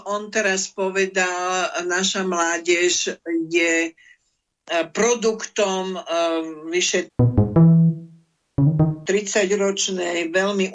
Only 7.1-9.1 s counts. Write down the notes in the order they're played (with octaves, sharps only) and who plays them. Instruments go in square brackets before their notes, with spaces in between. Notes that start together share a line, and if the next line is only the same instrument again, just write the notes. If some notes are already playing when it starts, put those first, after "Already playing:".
[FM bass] B2
G#2
E3
C#3
D#3
D#3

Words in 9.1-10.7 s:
30-ročnej veľmi